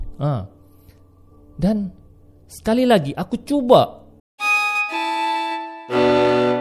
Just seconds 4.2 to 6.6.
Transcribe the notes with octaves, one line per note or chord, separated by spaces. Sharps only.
G#5 D#6
E4 A5
B2 B3 D4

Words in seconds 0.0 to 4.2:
Ha. Dan sekali lagi aku cuba